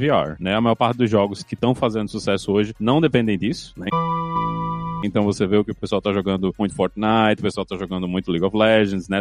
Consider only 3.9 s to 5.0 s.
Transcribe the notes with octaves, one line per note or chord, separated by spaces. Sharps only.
E3 B5 D6
A1 B5 D6